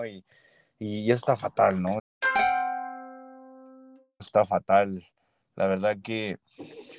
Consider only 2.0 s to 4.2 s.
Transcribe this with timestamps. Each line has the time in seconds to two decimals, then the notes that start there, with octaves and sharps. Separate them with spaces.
2.22 C4 C5 F6
2.35 F#5 G5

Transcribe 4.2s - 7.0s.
Está fatal. La verdad que